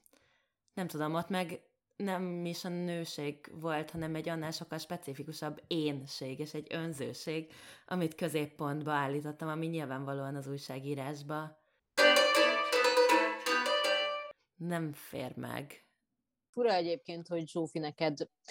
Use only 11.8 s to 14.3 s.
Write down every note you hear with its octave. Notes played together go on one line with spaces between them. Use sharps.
B3 D4 G4 D5
D5
B3 E4 A4 D5
B3 E4 A4 B4
B4
B4
A3 E4 A4 B4
B3 E4 G4 B4
D5
A3 G4 D5